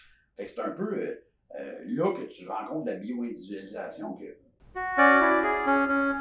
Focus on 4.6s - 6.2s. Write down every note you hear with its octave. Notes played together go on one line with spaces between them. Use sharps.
F#4
C#4 D5
E4
G#4
C#4
C#4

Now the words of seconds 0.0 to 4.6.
Fait que c'est un peu euh, euh, là que tu rencontres la bio-individualisation que